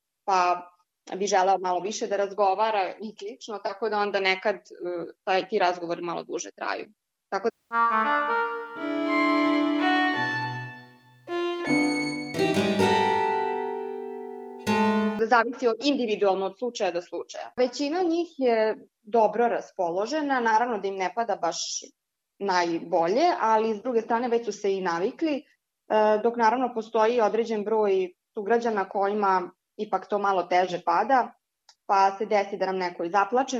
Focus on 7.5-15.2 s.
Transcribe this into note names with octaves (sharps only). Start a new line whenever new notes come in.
A#3
A3
D4
A#4
D4 E4 G#4
C6
F#4
B2 A5
F4
D3 B3 C#7
E3 D#4 G4
G3 G#3 C#4
B3 F#4 G4 A4 A#4
G#3 A3 A4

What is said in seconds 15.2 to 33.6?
da zavisi od, individualno od slučaja do slučaja. Većina njih je dobro raspoložena, naravno da im ne pada baš najbolje, ali s druge strane već su se i navikli, e, dok naravno postoji određen broj sugrađana kojima ipak to malo teže pada, pa se desi da nam neko i zaplače